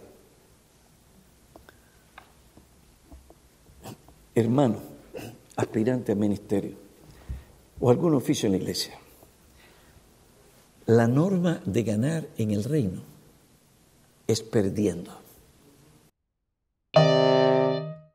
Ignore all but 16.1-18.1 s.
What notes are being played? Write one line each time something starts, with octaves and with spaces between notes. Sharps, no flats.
C3 D#3 D5 D#5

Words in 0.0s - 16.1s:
Hermano, aspirante al ministerio o algún oficio en la iglesia la norma de ganar en el reino es perdiendo.